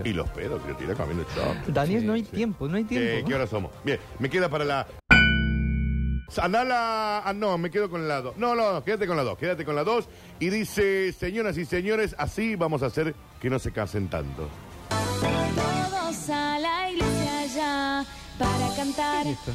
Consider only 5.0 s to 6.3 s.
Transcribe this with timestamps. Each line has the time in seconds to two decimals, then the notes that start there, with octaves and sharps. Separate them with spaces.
5.11 C2 E3 A3 F#6 C#7 D7